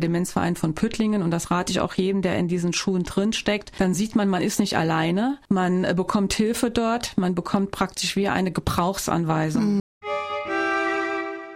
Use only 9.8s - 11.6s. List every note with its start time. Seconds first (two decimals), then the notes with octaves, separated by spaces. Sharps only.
10.04 G#4 D5
10.47 E4 G4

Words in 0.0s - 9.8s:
Demenzverein von Püttlingen. Und das rate ich auch jedem, der in diesen Schuhen drin steckt. Dann sieht man, man ist nicht alleine. Man äh, bekommt Hilfe dort. Man bekommt praktisch wie eine Gebrauchsanweisung, mm.